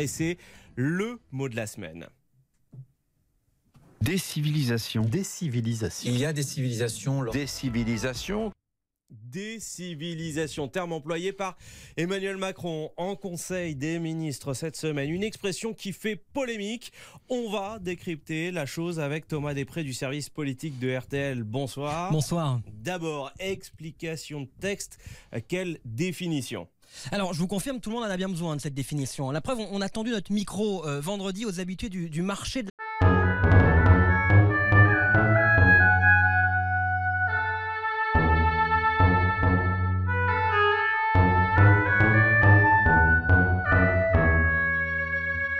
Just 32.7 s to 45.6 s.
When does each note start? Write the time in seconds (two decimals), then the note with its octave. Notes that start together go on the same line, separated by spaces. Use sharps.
32.79 A4
33.01 F#2 G#4
33.23 B4
33.43 E2 C#5
33.51 F#2
33.59 E2
33.65 A4
33.77 B4
33.86 F#2 A4
34.08 C#5
34.30 G#2
34.50 D5
34.72 G#2 D5
34.86 G#5
34.93 F#5
35.14 A2 E5
35.36 G#5
35.57 F#2 G#5
35.80 F#5
36.00 G#5
36.23 F#5
36.43 F#5
37.28 A4
38.15 E2
39.00 F#2
39.43 F#2
40.07 B4
40.28 A4
40.51 G#4
40.72 A4
41.15 F#2
41.57 G#2 B4
41.86 C#5
42.00 A2
42.14 D5
42.43 G#2 A5
42.64 A5
42.86 E2 F#5
43.07 F#5
43.29 F#2 F#5
43.65 D5
43.72 F#2 E5
44.14 E2 C#5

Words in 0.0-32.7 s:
Et c'est le mot de la semaine. Décivilisation. Décivilisation. Il y a des civilisations. Décivilisation. Décivilisation, terme employé par Emmanuel Macron en Conseil des ministres cette semaine. Une expression qui fait polémique. On va décrypter la chose avec Thomas Després du service politique de RTL. Bonsoir. Bonsoir. D'abord, explication de texte. Quelle définition? Alors, je vous confirme, tout le monde en a bien besoin de cette définition. La preuve, on a tendu notre micro euh, vendredi aux habitués du, du, marché de